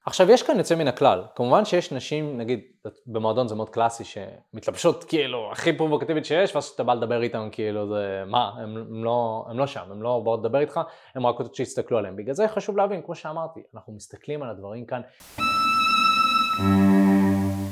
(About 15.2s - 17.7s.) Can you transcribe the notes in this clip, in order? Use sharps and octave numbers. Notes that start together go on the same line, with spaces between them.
E6
G2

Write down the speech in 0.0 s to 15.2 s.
עכשיו יש כאן יוצא מן הכלל, כמובן שיש נשים, נגיד במועדון זה מאוד קלאסי, שמתלבשות כאילו הכי פרובוקטיבית שיש, ואז כשאתה בא לדבר איתם כאילו זה, מה, הם, הם, לא, הם לא שם, הם לא באות לדבר איתך, הם רק רוצות שיסתכלו עליהם. בגלל זה חשוב להבין, כמו שאמרתי, אנחנו מסתכלים על הדברים כאן